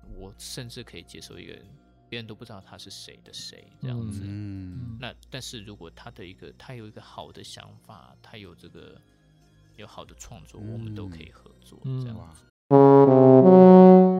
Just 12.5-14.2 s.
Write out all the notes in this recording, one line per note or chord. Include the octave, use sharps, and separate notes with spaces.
C#3
C3
F#3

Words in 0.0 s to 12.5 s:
我甚至可以接受一个别人都不知道他是谁的谁这样子。嗯。那但是如果他的一个他有一个好的想法，他有这个有好的创作，我们都可以合作嗯这样子。